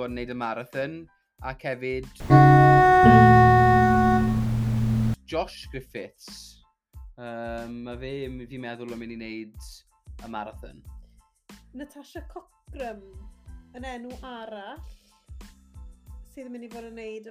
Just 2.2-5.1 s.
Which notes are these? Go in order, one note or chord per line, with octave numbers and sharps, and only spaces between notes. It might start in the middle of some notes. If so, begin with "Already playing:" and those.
C#3 D#4 F#4
D#2 A#2 A3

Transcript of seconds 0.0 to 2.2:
fod yn neud y marathon. Ac hefyd